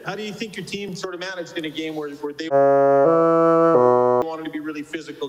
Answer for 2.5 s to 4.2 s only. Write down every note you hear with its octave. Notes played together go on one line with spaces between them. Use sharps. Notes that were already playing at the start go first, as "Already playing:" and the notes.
Already playing: C#3
E3
B2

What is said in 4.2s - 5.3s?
wanted to be really physical?